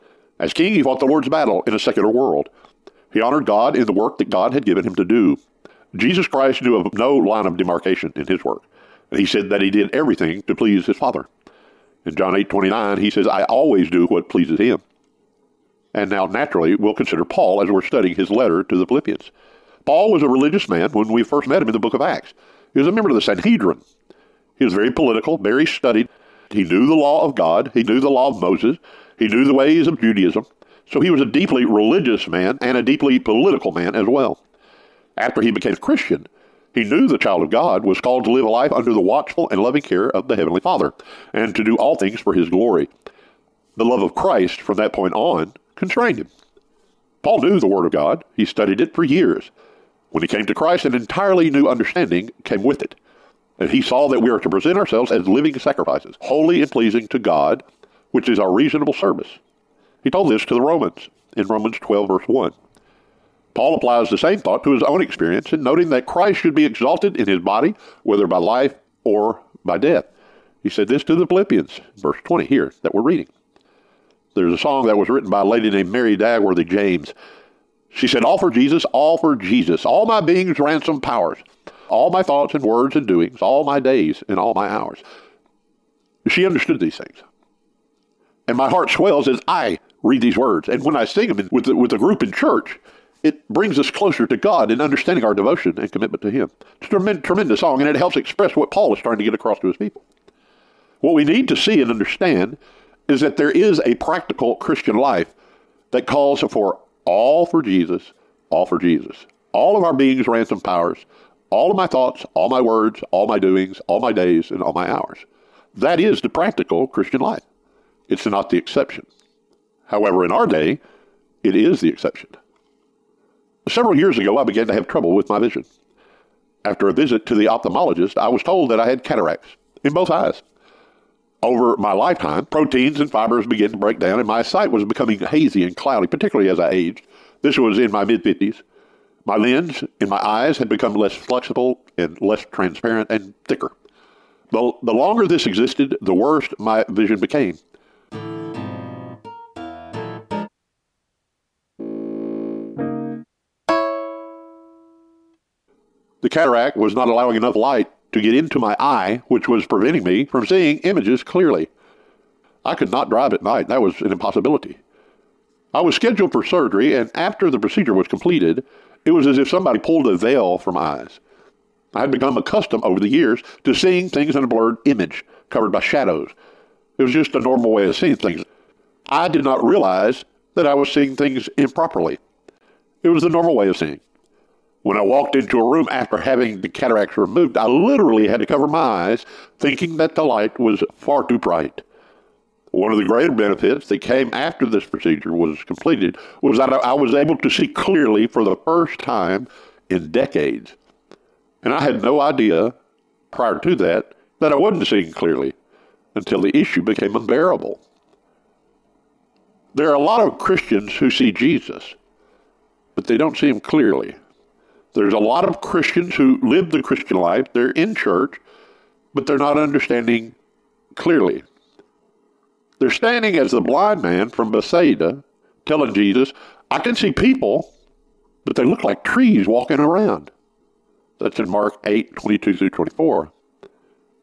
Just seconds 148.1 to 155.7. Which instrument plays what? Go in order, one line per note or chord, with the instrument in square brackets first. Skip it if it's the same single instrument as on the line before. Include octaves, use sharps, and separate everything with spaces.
[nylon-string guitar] A2 D3 E3
G#2 B2 F3 G3 C4
A#4
E2 E3 F5
A#2 D#3 E3 F#3 A#3 A4
F3 G#3 D4 G#4 A#4
[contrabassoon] A1
[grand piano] C#3 A#3 D#4
[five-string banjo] E4 C#5